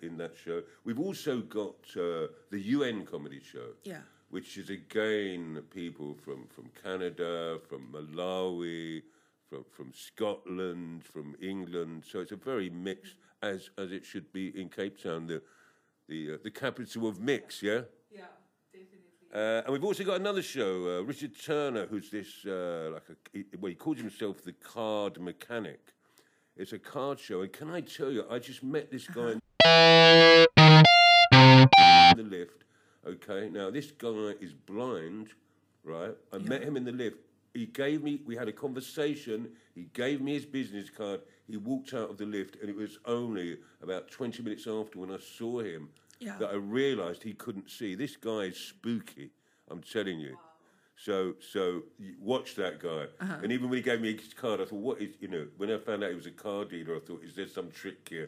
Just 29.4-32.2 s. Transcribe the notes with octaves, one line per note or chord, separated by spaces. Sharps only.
B4 E5
D#3
F5
C3
F2 G5